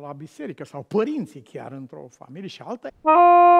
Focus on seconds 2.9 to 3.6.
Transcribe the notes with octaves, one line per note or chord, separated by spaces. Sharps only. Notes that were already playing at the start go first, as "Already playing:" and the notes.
D#4
F4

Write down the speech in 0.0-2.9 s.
la biserică, sau părinții chiar într-o familie, și alta